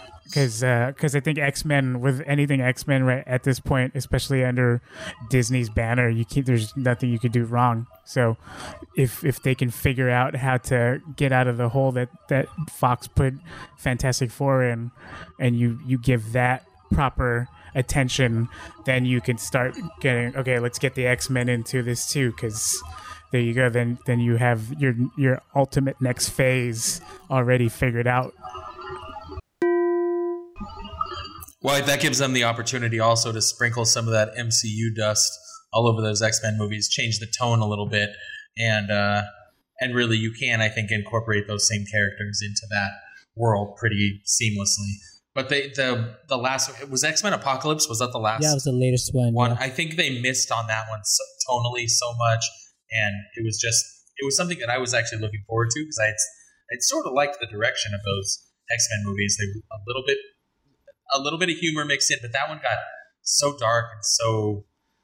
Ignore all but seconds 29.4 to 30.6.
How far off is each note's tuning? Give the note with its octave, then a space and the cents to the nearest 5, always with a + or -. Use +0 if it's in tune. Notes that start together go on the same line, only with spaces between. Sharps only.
F4 -5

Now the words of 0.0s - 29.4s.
because because I think X Men with anything X Men right at this point, especially under Disney's banner, you keep there's nothing you could do wrong. So if if they can figure out how to get out of the hole that that Fox put Fantastic Four in, and you you give that proper attention, then you can start getting okay. Let's get the X Men into this too, because there you go. Then then you have your your ultimate next phase already figured out.